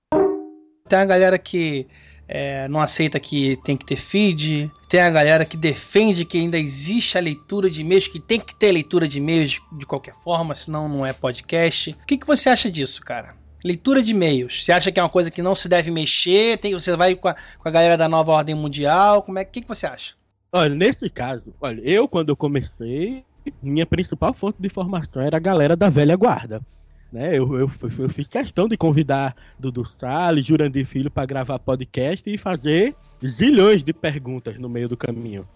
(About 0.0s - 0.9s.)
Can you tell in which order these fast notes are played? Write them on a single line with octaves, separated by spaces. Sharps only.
D#4 G4 F#4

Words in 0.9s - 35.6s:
Tem a galera que é, não aceita que tem que ter feed, tem a galera que defende que ainda existe a leitura de e-mails, que tem que ter leitura de e-mails de qualquer forma, senão não é podcast. O que, que você acha disso, cara? Leitura de e-mails. Você acha que é uma coisa que não se deve mexer? Tem, você vai com a, com a galera da nova ordem mundial? Como é que, que você acha? Olha, nesse caso, olha, eu quando eu comecei, minha principal fonte de informação era a galera da velha guarda. Né, eu, eu, eu fiz questão de convidar Dudu Salles, Jurandir Filho para gravar podcast e fazer zilhões de perguntas no meio do caminho.